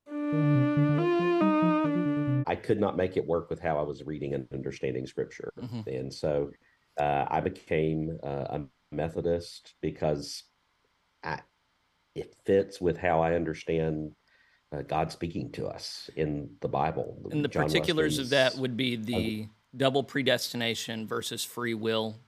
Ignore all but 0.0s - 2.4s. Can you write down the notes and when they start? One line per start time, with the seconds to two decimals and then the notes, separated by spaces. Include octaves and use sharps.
0.12 D4
0.32 D#3
0.43 D3
0.55 C3
0.77 D3
0.89 D3
0.98 D#3 F4
1.19 F3
1.41 G3 D#4
1.62 F3
1.84 D#3 D4
1.95 F3
2.06 D3
2.17 D3
2.27 C3